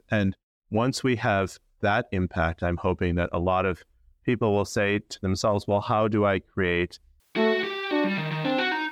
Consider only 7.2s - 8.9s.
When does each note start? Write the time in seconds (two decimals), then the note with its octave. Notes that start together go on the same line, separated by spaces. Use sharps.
7.36 A3 F#4
7.63 G4
7.91 D4 F#4
8.04 G3
8.18 D#3
8.31 D#3
8.45 C4 D4
8.58 F#4
8.72 D#4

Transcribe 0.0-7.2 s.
And once we have that impact, I'm hoping that a lot of people will say to themselves, well, how do I create,